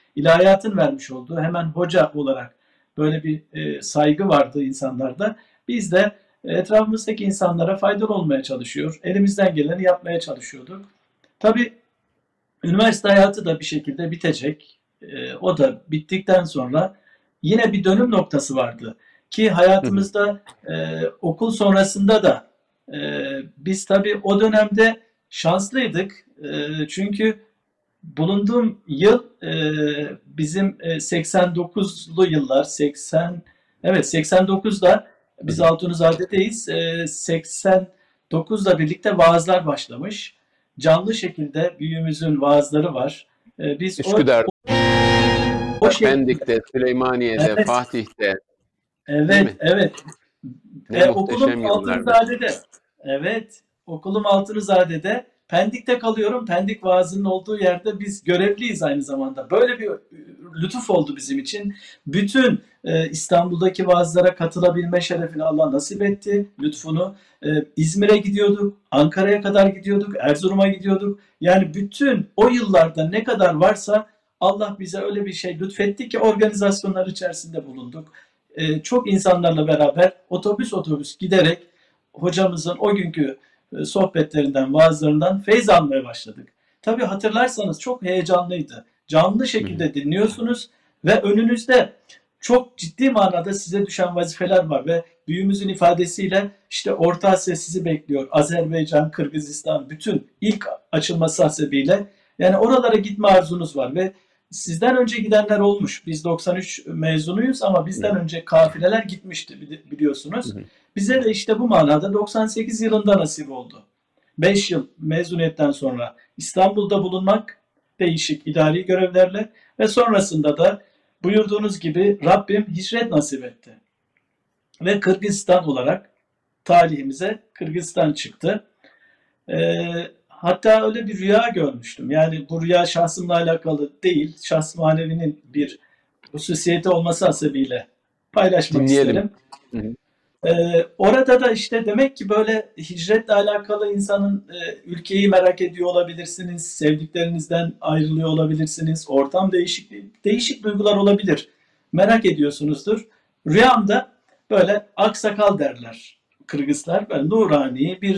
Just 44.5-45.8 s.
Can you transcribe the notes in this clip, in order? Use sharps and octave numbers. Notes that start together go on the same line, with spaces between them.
G1 A#2 B3 C4 A#4 G#5